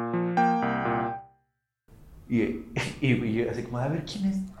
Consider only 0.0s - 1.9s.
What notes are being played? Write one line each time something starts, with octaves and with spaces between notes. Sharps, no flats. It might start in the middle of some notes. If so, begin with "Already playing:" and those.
Already playing: A#2
F3
A#3 G5
C2
A#2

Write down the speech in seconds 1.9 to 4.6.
Y, y, y yo así como, a ver, ¿quién es?